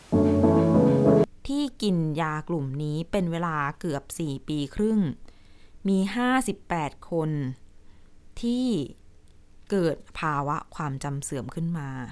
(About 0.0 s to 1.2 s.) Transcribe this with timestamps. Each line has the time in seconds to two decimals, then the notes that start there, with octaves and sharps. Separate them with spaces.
0.12 F#2 D3 A3 C#4
0.43 E3 A3 C#4
0.74 C#3 G#3 B3
1.04 E3 G#3 C#4 E4 A4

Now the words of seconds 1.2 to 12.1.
ที่กินยากลุ่มนี้เป็นเวลาเกือบ 4 ปีครึ่ง มี 58 คน ที่เกิดภาวะความจำเสื่อมขึ้นมา